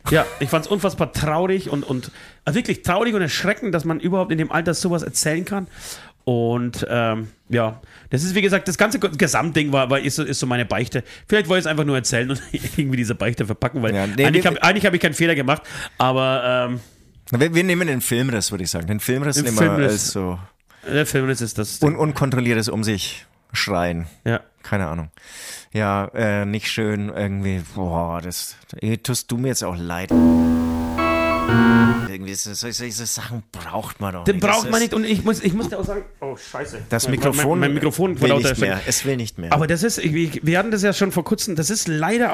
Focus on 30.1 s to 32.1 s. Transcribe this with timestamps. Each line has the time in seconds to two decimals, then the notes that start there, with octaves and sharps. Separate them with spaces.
30.11 E2
30.98 E4 C#6
31.49 A#2 F#4